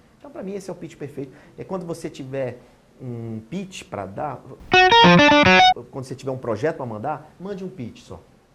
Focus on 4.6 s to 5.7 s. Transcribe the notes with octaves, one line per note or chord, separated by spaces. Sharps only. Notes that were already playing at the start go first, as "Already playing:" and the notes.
F#4
A#4
F3
D4
D4
F#3
F#5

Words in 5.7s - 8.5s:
quando você tiver um projeto para mandar, mande um pitch só.